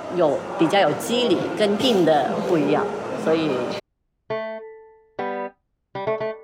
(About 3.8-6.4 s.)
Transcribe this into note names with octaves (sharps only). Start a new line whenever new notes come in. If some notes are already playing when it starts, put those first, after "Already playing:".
A3
G3 B3
G3
A3
A3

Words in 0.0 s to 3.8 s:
有比较有肌理，跟定的不一样，所以